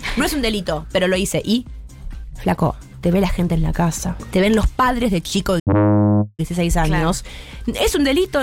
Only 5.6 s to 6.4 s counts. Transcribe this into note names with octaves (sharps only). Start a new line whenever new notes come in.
G2
G#2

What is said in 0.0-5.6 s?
No es un delito, pero lo hice. Y, flaco, te ve la gente en la casa, te ven los padres de chicos de